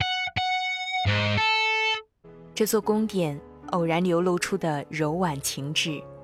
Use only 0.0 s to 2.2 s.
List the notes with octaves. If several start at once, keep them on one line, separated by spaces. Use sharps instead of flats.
F#5
F#5
G#2
A4